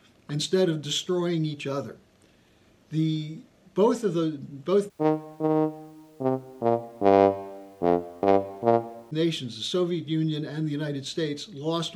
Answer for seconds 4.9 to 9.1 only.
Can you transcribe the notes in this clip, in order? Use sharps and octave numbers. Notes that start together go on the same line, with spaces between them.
D#3
D#3
C3
A#2
G2
F2
G2
A#2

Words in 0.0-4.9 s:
instead of destroying each other. The, both of the both